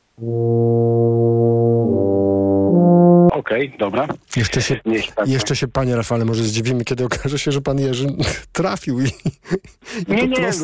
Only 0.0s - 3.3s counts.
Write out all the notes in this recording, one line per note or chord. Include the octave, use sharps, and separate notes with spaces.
A#2
G2
F3